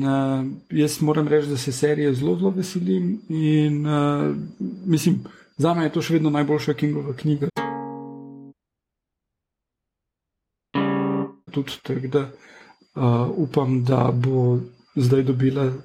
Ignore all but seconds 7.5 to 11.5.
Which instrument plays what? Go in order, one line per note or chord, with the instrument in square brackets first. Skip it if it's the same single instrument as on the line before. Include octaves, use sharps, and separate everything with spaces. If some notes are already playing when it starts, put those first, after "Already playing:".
[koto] C#3 A#3 C#4
[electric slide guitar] C#3 G3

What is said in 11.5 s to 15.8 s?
tudi tako da uh, upam, da bo zdaj dobila